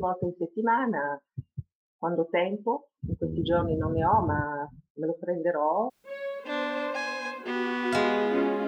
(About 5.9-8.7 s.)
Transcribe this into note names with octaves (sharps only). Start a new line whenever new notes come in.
C#5
B3 D4 C5
G#5
B3 F#4 G4
G#3 F5
C#4 F4 F#4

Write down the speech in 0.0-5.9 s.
volta in settimana, quando tempo. In questi giorni non ne ho, ma me lo prenderò